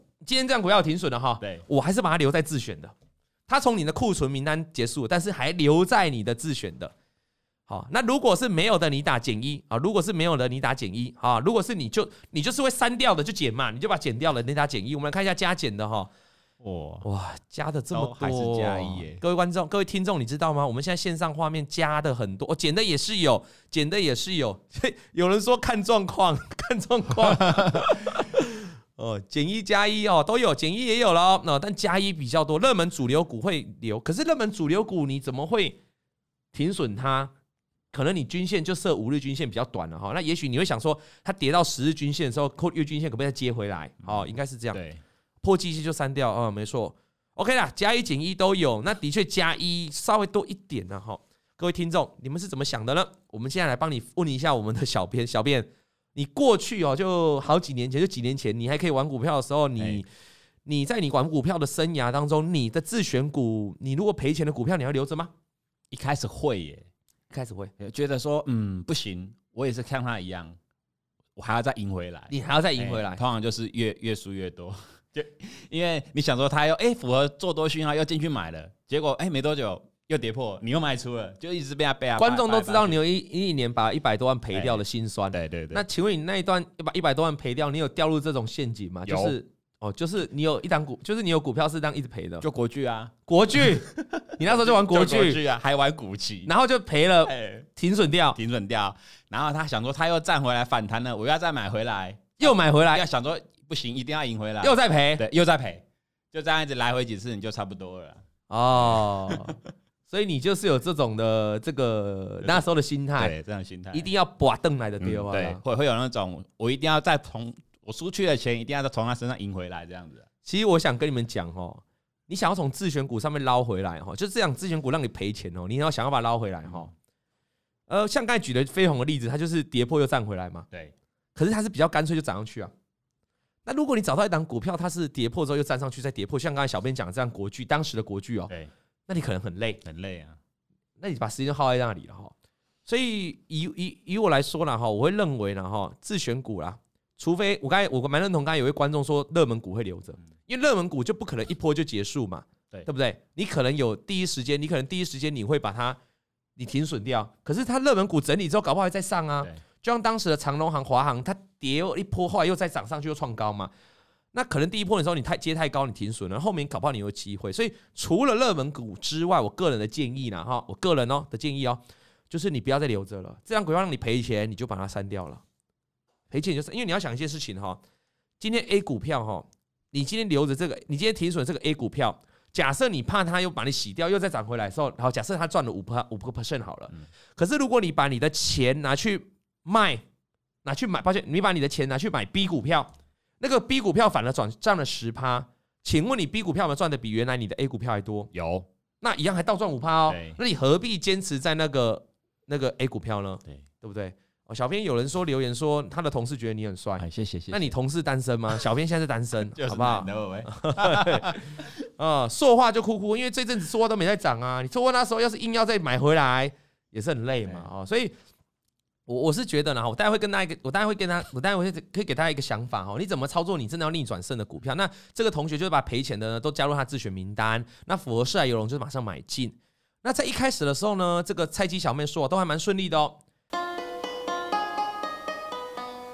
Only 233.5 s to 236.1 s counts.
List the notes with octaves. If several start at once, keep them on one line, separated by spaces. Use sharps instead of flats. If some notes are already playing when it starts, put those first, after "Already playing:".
F4
B4
B4
F4
G#4
G#4
D#5
D#5
B4
B3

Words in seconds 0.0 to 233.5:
今天这样股票停损了哈，对，我还是把它留在自选的。它从你的库存名单结束，但是还留在你的自选的。好，那如果是没有的，你打减一啊；如果是没有的，你打减一啊；如果是你就你就是会删掉的，就减嘛，你就把减掉了，你打减一。我们来看一下加减的哈。哇哇，加的这么多，还是加一耶？各位观众、各位听众，你知道吗？我们现在线上画面加的很多，减的也是有，减的也是有。有人说看状况， 看状况。哦，减一加一哦，都有，减一也有了哦。那但加一比较多，热门主流股会留，可是热门主流股你怎么会停损它？可能你均线就设五日均线比较短了哈，那也许你会想说，它跌到十日均线的时候，扣月均线可不可以再接回来？哦，应该是这样。对，破季线就删掉，嗯，没错。OK 啦，加一减一都有，那的确加一稍微多一点呢哈。各位听众，你们是怎么想的呢？我们现在来帮你问一下我们的小编，小编，你过去哦，就好几年前，就几年前，你还可以玩股票的时候，你你在你玩股票的生涯当中，你的自选股，你如果赔钱的股票，你要留着吗？一开始会耶。开始会觉得说，嗯，不行，我也是像他一样，我还要再赢回来，你还要再赢回来，通常就是越越输越多，就因为你想说他又哎符合做多讯号又进去买了，结果哎没多久又跌破，你又卖出了，就一直被他被他。观众都知道你有一一年把一百多万赔掉的心酸，对对对。那请问你那一段把一百多万赔掉，你有掉入这种陷阱吗？就是。哦，就是你有一档股，就是你有股票是这样一直赔的，就国巨啊，国巨，你那时候就玩国巨，国巨啊，还玩股期，然后就赔了，停损掉，停损掉，然后他想说他又站回来反弹了，我要再买回来，又买回来，要想说不行，一定要赢回来，又再赔，对，又再赔，就这样一直来回几次，你就差不多了。哦，所以你就是有这种的这个那时候的心态，对，这样心态，一定要把凳来的丢啊，对，会会有那种我一定要再从。我输去的钱一定要从他身上赢回来，这样子。其实我想跟你们讲哦，你想要从自选股上面捞回来哈，就是这样自选股让你赔钱哦，你要想要把它捞回来哈。呃，像刚才举的飞鸿的例子，它就是跌破又站回来嘛。对。可是它是比较干脆就涨上去啊。那如果你找到一档股票，它是跌破之后又站上去再跌破，像刚才小编讲的这样国剧，当时的国剧哦，对。那你可能很累，很累啊。那你把时间耗在那里了哈。所以以以以我来说呢哈，我会认为呢哈，自选股啦。除非我刚才我蛮认同，刚才有位观众说热门股会留着，因为热门股就不可能一波就结束嘛，对对不对？你可能有第一时间，你可能第一时间你会把它你停损掉，可是它热门股整理之后，搞不好还在上啊。就像当时的长隆行、华航，它跌一波，后来又再涨上去，又创高嘛。那可能第一波的时候你太接太高，你停损了，后面搞不好你有机会。所以除了热门股之外，我个人的建议呢，哈，我个人哦的建议哦，就是你不要再留着了，这样股票让你赔钱，你就把它删掉了。赔钱就是因为你要想一件事情哈，今天 A 股票哈，你今天留着这个，你今天停损这个 A 股票，假设你怕它又把你洗掉，又再涨回来的时候，然后假设它赚了五趴五个 percent 好了，可是如果你把你的钱拿去卖，拿去买，抱歉，你把你的钱拿去买 B 股票，那个 B 股票反而转赚了十趴，请问你 B 股票有没有赚的比原来你的 A 股票还多？有，那一样还倒赚五趴哦，那你何必坚持在那个 那个 A 股票呢？对，对不对？哦，小编有人说留言说他的同事觉得你很帅，谢谢谢谢。那你同事单身吗？小编现在是单身，好不好？啊，说话就哭哭，因为这阵子说话都没在涨啊。你说话那时候要是硬要再买回来，也是很累嘛。啊，所以，我我是觉得呢，我待会会跟大家一个，我待会会跟他，我待会会可以给大家一个想法哦。你怎么操作？你真的要逆转胜的股票？那这个同学就是把赔钱的呢都加入他自选名单，那符合势来游龙就是马上买进。那在一开始的时候呢，这个菜鸡小妹说都还蛮顺利的哦。